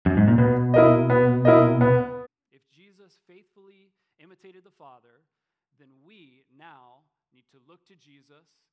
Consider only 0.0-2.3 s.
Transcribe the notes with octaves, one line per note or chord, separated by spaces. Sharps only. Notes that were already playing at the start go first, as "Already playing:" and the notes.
F#2
G#2
A#2
B2 B3
E4 A#4 D#5
B3
E4 A#4 D#5
B3